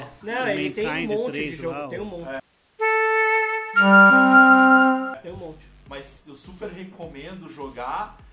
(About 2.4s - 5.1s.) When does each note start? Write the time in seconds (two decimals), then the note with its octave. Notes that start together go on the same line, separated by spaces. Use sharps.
2.80 A4
3.76 G3 F6
4.11 C4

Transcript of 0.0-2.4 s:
jogos. Não, ele tem um monte de 3 jogo, lá, tem um monte, É.